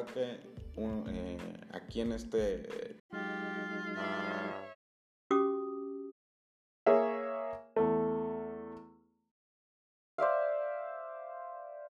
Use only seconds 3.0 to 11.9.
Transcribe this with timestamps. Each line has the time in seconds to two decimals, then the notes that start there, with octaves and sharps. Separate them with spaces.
3.13 F#3 G#3 D#4 F4 G4
3.96 G2 D5 E5
4.27 C#5 E5
5.31 C#4 F#4 G4 D6 D#6
6.86 A#3 G#4 C#5 E5
7.76 E2 A3
10.18 C5 D5 E5 F5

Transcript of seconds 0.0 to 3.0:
que eh, aquí en este